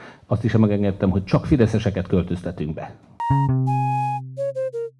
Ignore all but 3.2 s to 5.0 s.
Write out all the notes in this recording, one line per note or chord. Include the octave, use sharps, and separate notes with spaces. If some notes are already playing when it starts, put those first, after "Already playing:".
Already playing: A#5
C#3
C3
G#5
C#5
C5
A#4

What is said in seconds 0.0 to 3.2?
azt is megengedtem, hogy csak fideszeseket költöztetünk be.